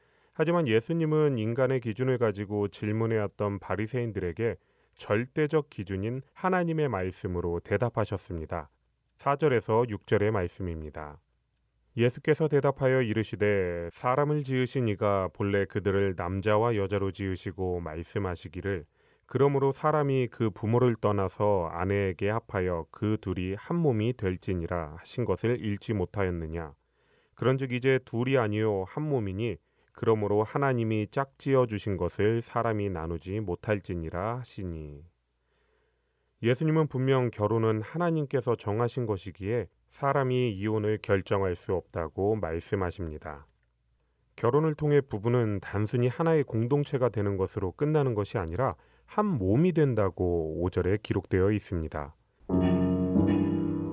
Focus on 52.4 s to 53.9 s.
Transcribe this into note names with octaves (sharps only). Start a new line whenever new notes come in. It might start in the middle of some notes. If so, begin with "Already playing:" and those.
F#2 C#3 F3
G2 E3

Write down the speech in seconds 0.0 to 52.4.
하지만 예수님은 인간의 기준을 가지고 질문해왔던 바리새인들에게 절대적 기준인 하나님의 말씀으로 대답하셨습니다. 4절에서 6절의 말씀입니다. 예수께서 대답하여 이르시되 사람을 지으신 이가 본래 그들을 남자와 여자로 지으시고 말씀하시기를 그러므로 사람이 그 부모를 떠나서 아내에게 합하여 그 둘이 한 몸이 될지니라 하신 것을 읽지 못하였느냐 그런즉 이제 둘이 아니요 한 몸이니 그러므로 하나님이 짝지어 주신 것을 사람이 나누지 못할지니라 하시니 예수님은 분명 결혼은 하나님께서 정하신 것이기에 사람이 이혼을 결정할 수 없다고 말씀하십니다. 결혼을 통해 부부는 단순히 하나의 공동체가 되는 것으로 끝나는 것이 아니라 한 몸이 된다고 5절에 기록되어 있습니다.